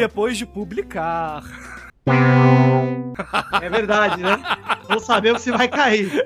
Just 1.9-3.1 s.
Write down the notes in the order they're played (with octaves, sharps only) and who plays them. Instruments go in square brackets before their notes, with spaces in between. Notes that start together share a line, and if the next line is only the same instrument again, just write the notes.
[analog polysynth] C3 [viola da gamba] B3